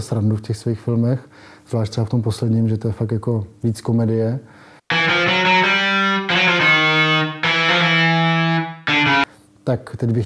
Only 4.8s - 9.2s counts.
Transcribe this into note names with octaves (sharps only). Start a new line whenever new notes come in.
E3
F3
F#3
F#3
G3
F3
F#3
F3
D#3
E3
F3
E3
D3
C#3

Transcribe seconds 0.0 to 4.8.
srandu v těch svých filmech, zvlášť třeba v tom posledním, že to je fakt jako víc komedie.